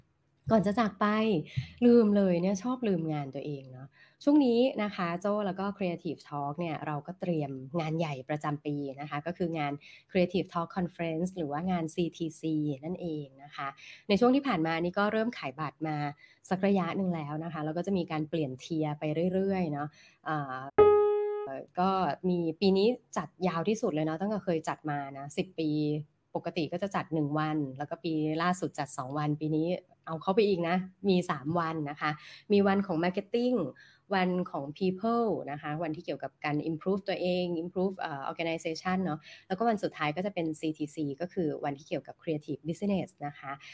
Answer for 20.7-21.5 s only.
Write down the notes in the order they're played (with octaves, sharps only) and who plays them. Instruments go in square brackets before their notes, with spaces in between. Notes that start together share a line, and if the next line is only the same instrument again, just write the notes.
[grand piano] G#4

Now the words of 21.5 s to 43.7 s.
ก็ มีปีนี้จัดยาวที่สุดเลยเนาะตั้งแต่เคยจัดมานะ10 ปี ปกติก็จะจัด 1 วัน แล้วก็ปี ล่าสุดจัด 2 วัน ปีนี้ เอาเข้าไปอีกนะ มี 3 วันนะคะ มีวันของ Marketing วันของ people นะคะ วันที่เกี่ยวกับการ improve ตัวเอง improve uh, organization เนาะแล้วก็วันสุดท้ายก็จะเป็น CTC ก็คือวันที่เกี่ยวกับ creative business นะคะ